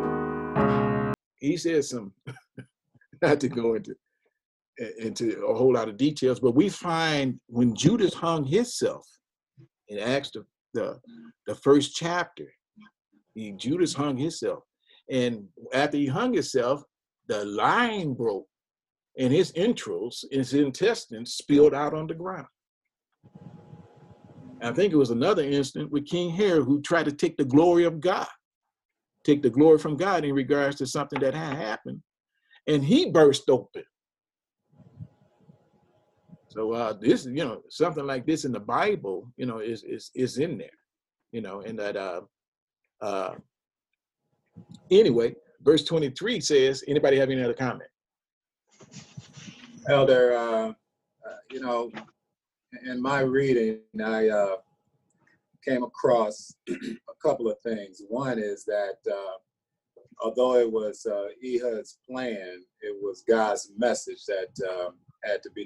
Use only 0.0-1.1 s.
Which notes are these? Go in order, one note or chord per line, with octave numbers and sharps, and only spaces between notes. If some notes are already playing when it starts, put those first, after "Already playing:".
Already playing: D#2 D#3 G#3 B3 F#4
C#2 B2 G#3 C#4